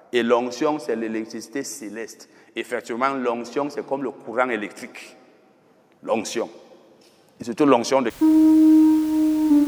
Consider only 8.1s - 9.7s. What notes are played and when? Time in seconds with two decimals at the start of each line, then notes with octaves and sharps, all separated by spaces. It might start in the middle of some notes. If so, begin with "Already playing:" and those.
8.21 D#4
9.50 D4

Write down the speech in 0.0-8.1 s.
Et l'onction, c'est l'électricité céleste. Effectivement, l'onction, c'est comme le courant électrique. L'onction. Et surtout l'onction de